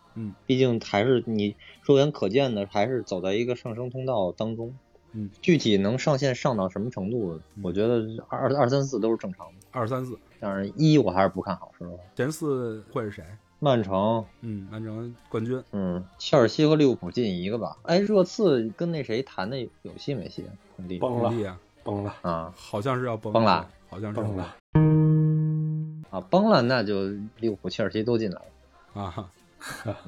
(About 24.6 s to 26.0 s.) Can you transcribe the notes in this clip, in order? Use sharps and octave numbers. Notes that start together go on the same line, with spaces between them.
D#3